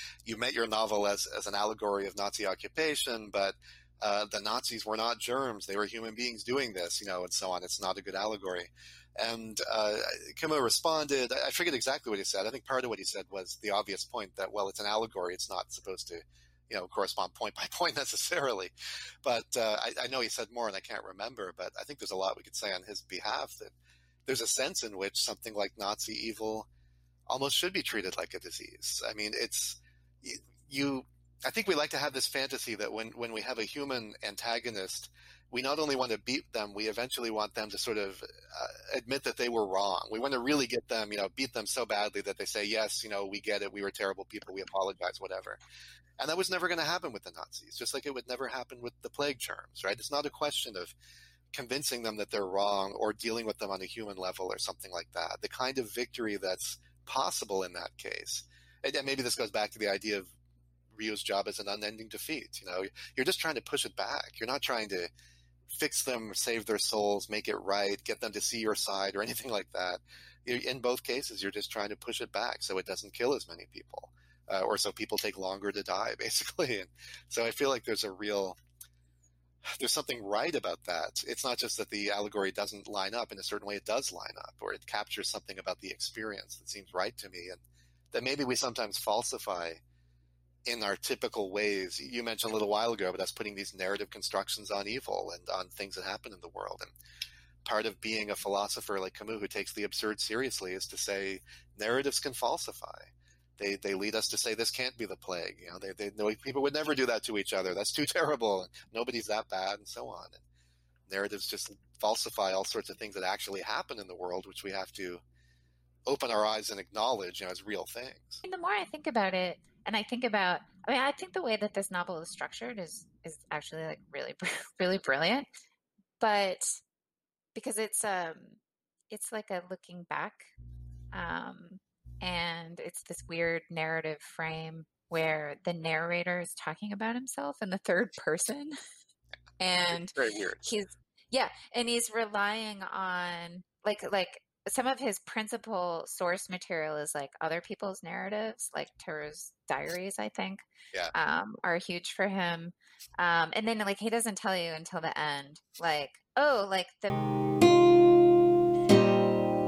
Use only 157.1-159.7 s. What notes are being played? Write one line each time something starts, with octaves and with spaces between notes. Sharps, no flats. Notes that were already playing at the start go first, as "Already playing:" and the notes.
Already playing: C3 D#3 G#3 D#4 G4
F4
A#2 G3 C4 D#4 G4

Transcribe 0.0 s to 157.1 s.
you meant your novel as, as an allegory of Nazi occupation, but uh, the Nazis were not germs. They were human beings doing this, you know, and so on. It's not a good allegory. And uh, Camus responded, I forget exactly what he said. I think part of what he said was the obvious point that, well, it's an allegory. It's not supposed to you know correspond point by point necessarily. But uh, I, I, know he said more, and I can't remember. But I think there's a lot we could say on his behalf. That there's a sense in which something like Nazi evil almost should be treated like a disease. I mean, it's you. I think we like to have this fantasy that when when we have a human antagonist. We not only want to beat them, we eventually want them to sort of uh, admit that they were wrong. We want to really get them, you know, beat them so badly that they say, yes, you know, we get it. We were terrible people. We apologize, whatever. And that was never going to happen with the Nazis, just like it would never happen with the plague germs, right? It's not a question of convincing them that they're wrong or dealing with them on a human level or something like that. The kind of victory that's possible in that case. And maybe this goes back to the idea of Rieux's job as an unending defeat. You know, you're just trying to push it back. You're not trying to fix them, save their souls, make it right, get them to see your side or anything like that. In both cases, you're just trying to push it back so it doesn't kill as many people uh, or so people take longer to die, basically. And so I feel like there's a real there's something right about that. It's not just that the allegory doesn't line up in a certain way; it does line up, or it captures something about the experience that seems right to me, and that maybe we sometimes falsify in our typical ways. You mentioned a little while ago about us putting these narrative constructions on evil and on things that happen in the world, and part of being a philosopher like Camus who takes the absurd seriously is to say narratives can falsify they they lead us to say this can't be the plague. You know, they, they people would never do that to each other. That's too terrible. Nobody's that bad, and so on. And narratives just falsify all sorts of things that actually happen in the world, which we have to open our eyes and acknowledge you know, as real things. And the more I think about it, and I think about, I mean, I think the way that this novel is structured is is actually like really, really brilliant. But because it's um, it's like a looking back. Um, and it's this weird narrative frame where the narrator is talking about himself in the third person and it's very weird he's yeah and he's relying on like like some of his principal source material is like other people's narratives like Tarrou's diaries i think yeah. um, are huge for him um, and then like he doesn't tell you until the end like oh, like the